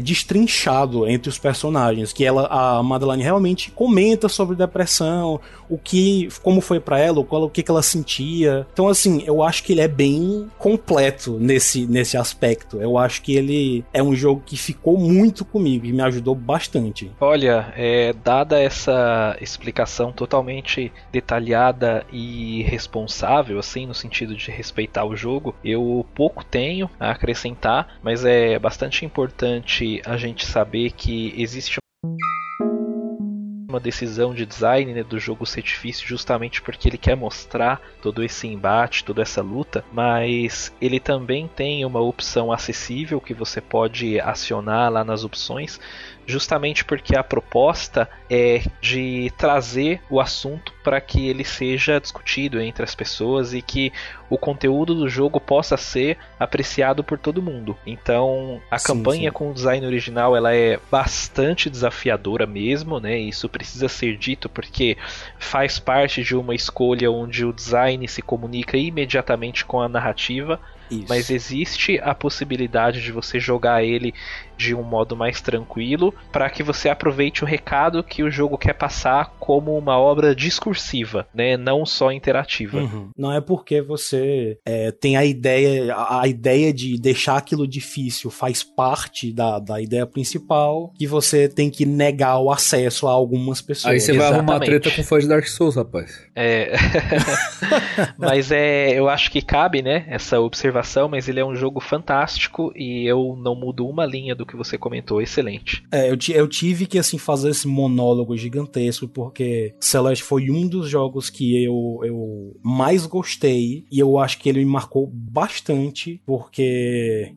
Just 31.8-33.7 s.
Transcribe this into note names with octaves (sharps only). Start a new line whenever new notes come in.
E3
D#6 E6 B6 C7 D7
A3 A#3 F4 G#4 D#5 E5
G#3